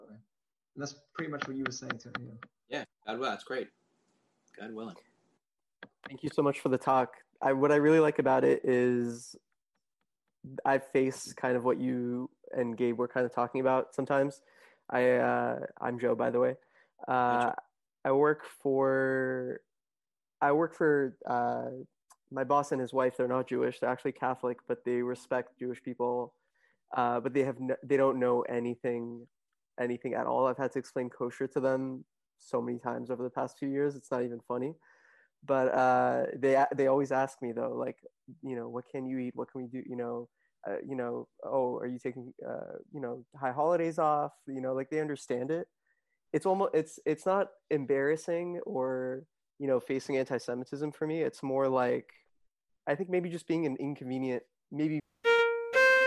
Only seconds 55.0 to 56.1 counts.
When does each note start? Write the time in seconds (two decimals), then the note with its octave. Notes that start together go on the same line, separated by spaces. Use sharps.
55.25 A#4
55.74 C5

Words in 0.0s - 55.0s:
way, and that's pretty much what you were saying to me. Yeah, God willing, that's great. God willing. Thank you so much for the talk. I, what I really like about it is I face kind of what you and Gabe were kind of talking about sometimes I uh, I'm Joe, by the way. Uh, I work for I work for uh, my boss and his wife. They're not Jewish; they're actually Catholic, but they respect Jewish people. Uh, but they have no, they don't know anything anything at all. I've had to explain kosher to them so many times over the past few years. It's not even funny. But uh, they they always ask me though, like you know, what can you eat? What can we do? You know, uh, you know, oh, are you taking, uh, you know, high holidays off? You know, like they understand it. It's almost, it's, it's not embarrassing or, you know, facing anti-Semitism for me. It's more like, I think maybe just being an inconvenient, maybe